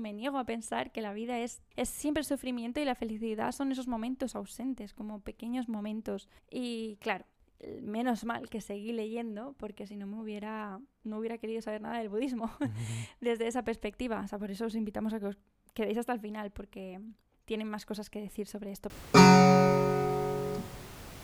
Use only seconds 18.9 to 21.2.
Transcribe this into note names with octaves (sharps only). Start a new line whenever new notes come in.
C#3 F#3